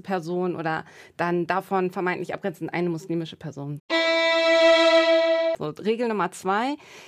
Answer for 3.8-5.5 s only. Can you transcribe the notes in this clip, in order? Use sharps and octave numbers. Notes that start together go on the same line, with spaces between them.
E4 E5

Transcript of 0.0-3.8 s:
Person oder dann davon vermeintlich abgrenzend eine muslimische Person.